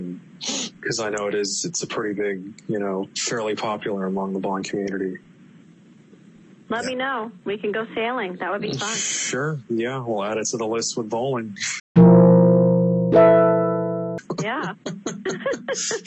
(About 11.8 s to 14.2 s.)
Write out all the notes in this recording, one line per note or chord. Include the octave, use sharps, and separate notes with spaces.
B2 F3 E4 A#4
E4 A4 B4 E5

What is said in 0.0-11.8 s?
and because I know it is, it's a pretty big, you know, fairly popular among the blind community. Let yeah. me know. We can go sailing. That would be fun. Sure. Yeah. We'll add it to the list with bowling.